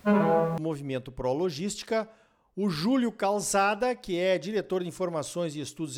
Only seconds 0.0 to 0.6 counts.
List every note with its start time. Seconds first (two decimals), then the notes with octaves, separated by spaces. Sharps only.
0.06 G#3
0.12 G3
0.19 E3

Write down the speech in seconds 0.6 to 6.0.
Movimento Pro Logística, o Júlio Calzada, que é diretor de Informações e Estudos